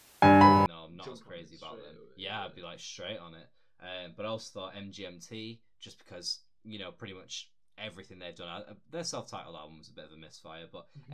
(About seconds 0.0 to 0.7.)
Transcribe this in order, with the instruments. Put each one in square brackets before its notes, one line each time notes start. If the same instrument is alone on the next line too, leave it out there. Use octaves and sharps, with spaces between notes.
[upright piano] G2 G#5
B5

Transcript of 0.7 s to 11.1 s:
though I'm not Jump as crazy about them, yeah, yeah. I'd be like straight on it. Um, but I also thought MGMT, just because you know, pretty much everything they've done, uh, their self-titled album was a bit of a misfire, but Mhm.